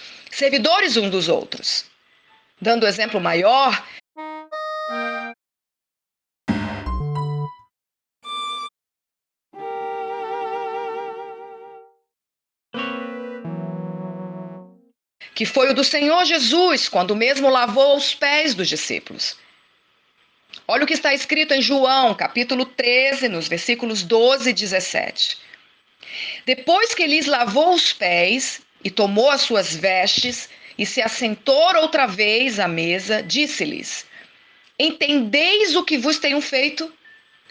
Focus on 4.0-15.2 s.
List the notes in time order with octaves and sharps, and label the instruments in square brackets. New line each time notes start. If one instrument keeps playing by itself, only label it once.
[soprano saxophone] D#4
D#5
[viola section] A#3 F5 G5
[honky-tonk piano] G1 D2 G#2
[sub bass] B1 [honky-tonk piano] C6
[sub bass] D3
[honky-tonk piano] B5
[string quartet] D6
[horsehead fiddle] G4 A#4
[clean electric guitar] A#3 C4 C#5 [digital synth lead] B4
[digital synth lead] E3 [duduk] F#3